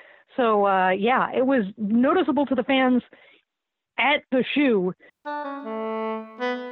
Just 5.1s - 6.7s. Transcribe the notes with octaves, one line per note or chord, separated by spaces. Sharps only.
D4
C#4
A3
B3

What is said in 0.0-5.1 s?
So, uh, yeah, it was noticeable to the fans at the shoe.